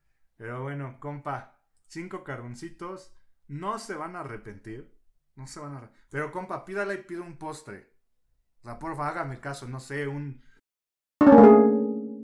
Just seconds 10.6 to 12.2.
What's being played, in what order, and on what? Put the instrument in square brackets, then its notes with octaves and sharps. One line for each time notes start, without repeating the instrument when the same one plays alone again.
[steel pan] D4
C#4
A#3
A3
G#4